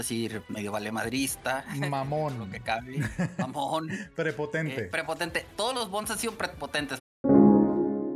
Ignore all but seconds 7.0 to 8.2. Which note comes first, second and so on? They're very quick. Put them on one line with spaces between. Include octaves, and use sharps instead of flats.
C#4 G#3 F4 D#4